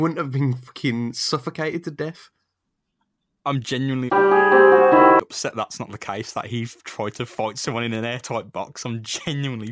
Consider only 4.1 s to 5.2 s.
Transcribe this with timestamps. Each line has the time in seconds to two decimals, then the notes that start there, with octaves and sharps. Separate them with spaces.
4.11 G3 G4
4.31 G#4
4.52 C4 G4
4.72 F#4
4.92 D#3 E4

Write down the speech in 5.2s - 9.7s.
upset that's not the case. That he tried to fight someone in an airtight box. I'm genuinely